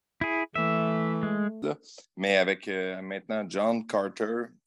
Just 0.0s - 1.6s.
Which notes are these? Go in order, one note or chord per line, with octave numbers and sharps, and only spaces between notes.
E4 G#4
E3 A3 E5
G#3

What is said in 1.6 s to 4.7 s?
Là. Mais avec euh, maintenant John Carter